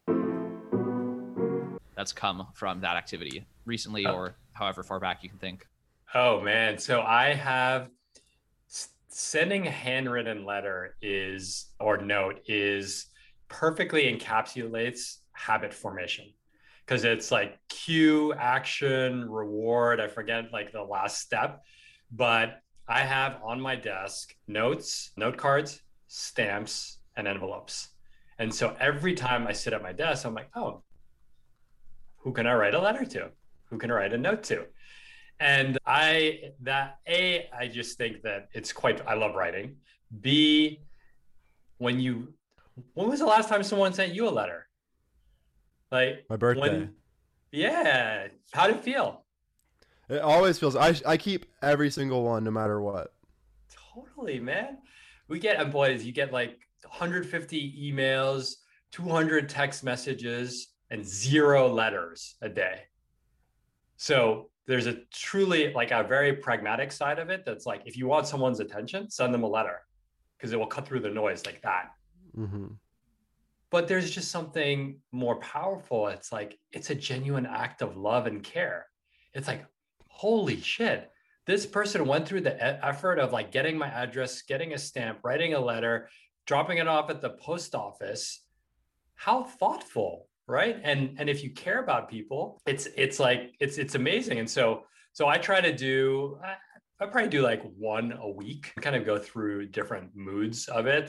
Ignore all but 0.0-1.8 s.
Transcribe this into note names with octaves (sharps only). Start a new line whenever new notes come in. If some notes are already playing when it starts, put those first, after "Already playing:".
F3 A3 C4 E4
B2 G3 B3
C#3 F#3 A#3